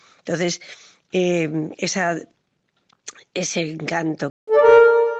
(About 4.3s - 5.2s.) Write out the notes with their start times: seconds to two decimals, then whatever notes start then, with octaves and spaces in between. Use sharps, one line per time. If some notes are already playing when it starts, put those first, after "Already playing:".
4.50 A4
4.56 D5
4.62 A#4